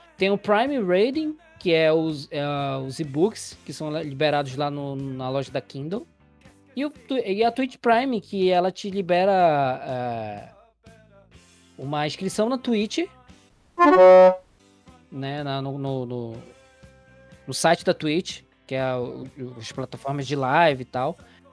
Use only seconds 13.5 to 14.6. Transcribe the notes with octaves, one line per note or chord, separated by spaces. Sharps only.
F4
D4
F#4
F#3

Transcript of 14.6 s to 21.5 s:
né, na- no, no, no- no site da Twitch, que é o- o- as plataformas de live e tal.